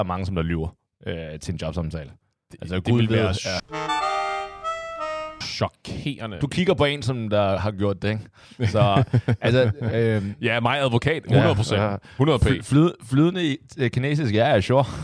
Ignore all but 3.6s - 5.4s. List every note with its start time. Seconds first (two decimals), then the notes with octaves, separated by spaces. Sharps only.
3.71 D#3 A4
3.88 F#5 A5 D6
4.01 G4 D#5 F5
4.63 E5
4.98 D#4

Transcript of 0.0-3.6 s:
er mange, som der lyver øh, til en jobsamtale. Altså, det Gud vil ved, være ja.